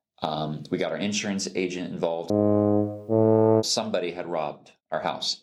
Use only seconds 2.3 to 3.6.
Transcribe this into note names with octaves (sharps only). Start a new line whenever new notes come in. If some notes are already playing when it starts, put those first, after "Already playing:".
Already playing: G#2
A2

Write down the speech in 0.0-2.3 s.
Um, we got our insurance agent involved.